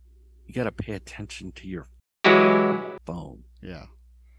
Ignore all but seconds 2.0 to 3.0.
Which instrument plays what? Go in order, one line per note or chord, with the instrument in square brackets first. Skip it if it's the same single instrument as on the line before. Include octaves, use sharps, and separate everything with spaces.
[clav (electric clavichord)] E3 F#3 G#3 E4 F#4 G4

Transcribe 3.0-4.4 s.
phone, Yeah.